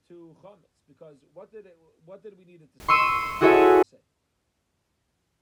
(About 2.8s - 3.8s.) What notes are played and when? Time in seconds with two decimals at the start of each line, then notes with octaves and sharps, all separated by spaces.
2.88 C6 C#6 E6 D#7 E7
3.41 E4 F#4 G#4 A4 C#5 E5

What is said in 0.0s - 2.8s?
to chametz. Because what did it, what did we need it to